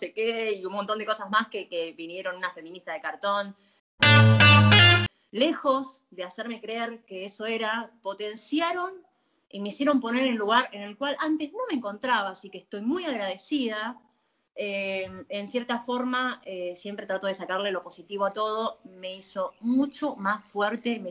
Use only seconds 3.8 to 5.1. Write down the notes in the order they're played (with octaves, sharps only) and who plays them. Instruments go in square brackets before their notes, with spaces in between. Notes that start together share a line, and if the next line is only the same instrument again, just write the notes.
[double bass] A2 [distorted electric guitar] D4
[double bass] G#2 [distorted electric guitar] D4
[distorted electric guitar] G#4
F4